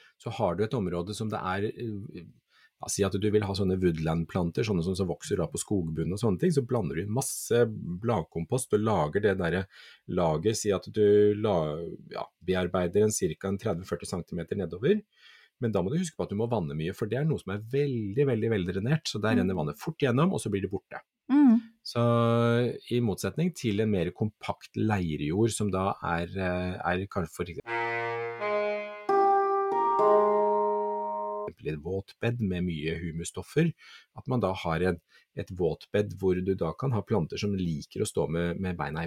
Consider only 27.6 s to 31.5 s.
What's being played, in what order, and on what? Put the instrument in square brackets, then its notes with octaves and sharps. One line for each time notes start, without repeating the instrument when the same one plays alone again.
[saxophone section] A#2
G#3
[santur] G4
A#4
G#3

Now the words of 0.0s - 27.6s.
Så har du et område som det er ja, Si at du vil ha sånne woodland-planter, sånne som som vokser da på skogbunnen og sånne ting, så blander du inn masse bladkompost og lager det derre laget. Si at du la, ja, bearbeider en ca. 30-40 cm nedover. Men da må du huske på at du må vanne mye, for det er noe som er veldig veldig veldig drenert. Så der Mm. renner vannet fort gjennom, og så blir det borte. Mm. Så i motsetning til en mer kompakt leirjord, som da er, eh, er kanskje f.eks.